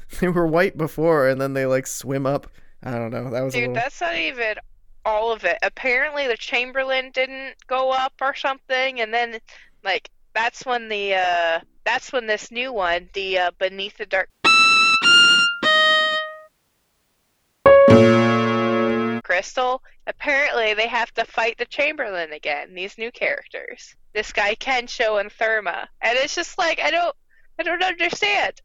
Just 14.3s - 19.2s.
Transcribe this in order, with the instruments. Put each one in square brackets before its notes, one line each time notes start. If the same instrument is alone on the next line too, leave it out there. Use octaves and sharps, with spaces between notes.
[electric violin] E6
F6
D#5
[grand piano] C#5
[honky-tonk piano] A#2 A3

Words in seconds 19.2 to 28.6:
Crystal, apparently they have to fight the Chamberlain again. These new characters, this guy Kensho and Thurma, and it's just like I don't I don't understand.